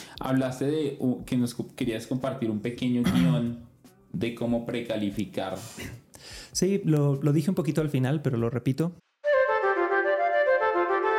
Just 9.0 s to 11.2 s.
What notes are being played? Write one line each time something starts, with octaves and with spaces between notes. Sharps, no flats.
D5
C5
A4
G4
F4
G4
D5
F5
D5
C5
A4
F4
G4
A4